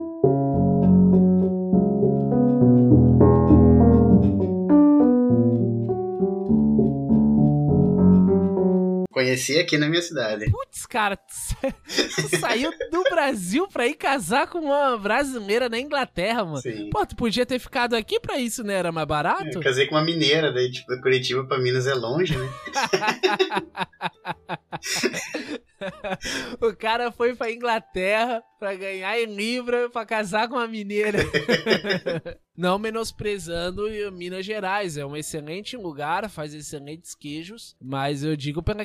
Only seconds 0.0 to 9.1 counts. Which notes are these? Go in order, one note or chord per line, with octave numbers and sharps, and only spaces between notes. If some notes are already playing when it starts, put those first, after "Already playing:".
Already playing: E4
C#3
F#1
F#2
F#3
F#3
C#2
C#3
B3
B2
E1
E2
E1
A#3
G2
F#3
D4
B3
A#2
G3
F#4
G3
D2
C#3
D2
D3
F#1
F#2
G3
F#3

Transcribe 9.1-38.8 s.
Conheci aqui na minha cidade. Putz, cara, tu saiu do Brasil pra ir casar com uma brasileira na Inglaterra, mano. Sim. Pô, tu podia ter ficado aqui pra isso, né? Era mais barato? Eu casei com uma mineira, daí, tipo, da Curitiba pra Minas é longe, né? o cara foi pra Inglaterra pra ganhar em Libra pra casar com uma mineira. Não menosprezando Minas Gerais, é um excelente lugar, faz excelentes queijos, mas eu digo pela